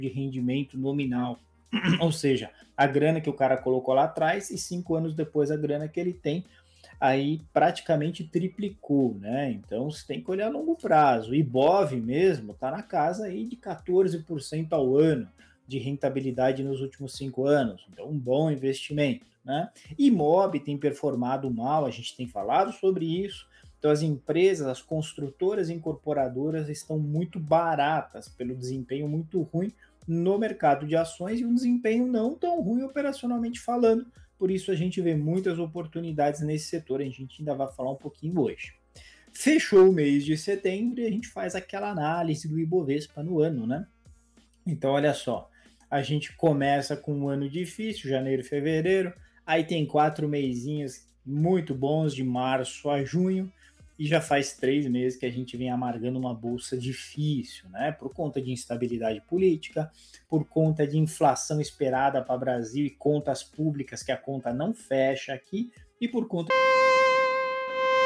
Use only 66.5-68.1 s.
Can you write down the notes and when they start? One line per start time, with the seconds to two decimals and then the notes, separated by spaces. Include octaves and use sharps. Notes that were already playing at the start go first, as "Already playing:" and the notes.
Already playing: C5
67.74 C5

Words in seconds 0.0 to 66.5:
de rendimento nominal. Ou seja, a grana que o cara colocou lá atrás e cinco anos depois a grana que ele tem aí praticamente triplicou, né? Então você tem que olhar a longo prazo. O Ibov mesmo está na casa aí de 14% ao ano de rentabilidade nos últimos cinco anos. Então, um bom investimento, né? Imob tem performado mal, a gente tem falado sobre isso. Então, as empresas, as construtoras e incorporadoras estão muito baratas pelo desempenho muito ruim no mercado de ações e um desempenho não tão ruim operacionalmente falando. Por isso, a gente vê muitas oportunidades nesse setor. A gente ainda vai falar um pouquinho hoje. Fechou o mês de setembro e a gente faz aquela análise do Ibovespa no ano, né? Então, olha só, a gente começa com um ano difícil, janeiro, fevereiro, aí tem quatro meizinhos muito bons de março a junho, e já faz três meses que a gente vem amargando uma bolsa difícil, né? Por conta de instabilidade política, por conta de inflação esperada para o Brasil e contas públicas que a conta não fecha aqui, e por conta